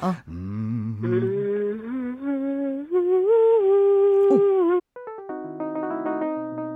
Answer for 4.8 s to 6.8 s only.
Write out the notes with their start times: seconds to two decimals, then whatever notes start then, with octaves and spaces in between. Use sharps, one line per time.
4.96 B4
5.07 A4
5.18 G4
5.29 C4 D#4 F#4
5.44 D#3 E4
5.60 C4 D#4
5.75 C4 D#4
5.83 F#4
5.90 A3 E4
6.05 A3 D#4 F#4
6.22 C4 D#4
6.37 B2
6.52 B2
6.58 D#4